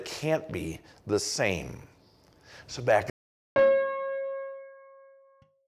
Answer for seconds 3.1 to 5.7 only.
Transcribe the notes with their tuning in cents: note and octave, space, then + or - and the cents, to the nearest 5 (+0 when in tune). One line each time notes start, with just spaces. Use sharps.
C#5 -35